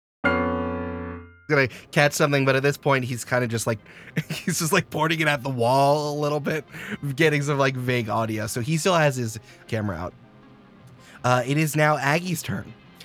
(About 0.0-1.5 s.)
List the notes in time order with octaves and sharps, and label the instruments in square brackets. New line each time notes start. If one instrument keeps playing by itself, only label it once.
[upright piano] F2 B3 C#4 F6 C7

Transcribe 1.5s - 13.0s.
gonna catch something but at this point he's kind of just like he's just like pointing it at the wall a little bit getting some like vague audio. So he still has his camera out. Uh, it is now aggie's turn.